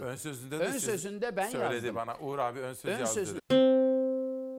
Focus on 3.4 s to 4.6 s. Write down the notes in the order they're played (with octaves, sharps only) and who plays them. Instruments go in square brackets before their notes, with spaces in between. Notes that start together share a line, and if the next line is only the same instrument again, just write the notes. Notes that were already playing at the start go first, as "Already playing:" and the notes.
[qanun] C4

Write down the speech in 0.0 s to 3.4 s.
Ön sözünde de Ön sözünde ben söyledi yazdım. bana. Uğur abi ön söz Ön yazdı sözünü.